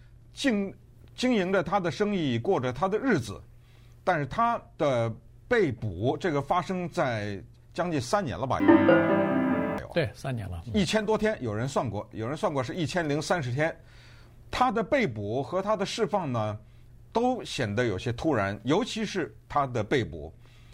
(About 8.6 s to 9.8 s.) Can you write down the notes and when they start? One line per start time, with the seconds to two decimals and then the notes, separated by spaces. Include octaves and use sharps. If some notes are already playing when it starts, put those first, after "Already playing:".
Already playing: G2 G3 C4
8.68 G#1 E4
8.88 E3 C5
9.09 G3
9.30 C3
9.51 F2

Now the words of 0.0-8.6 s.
经经营着他的生意，过着他的日子，但是他的被捕，这个发生在将近三年了吧？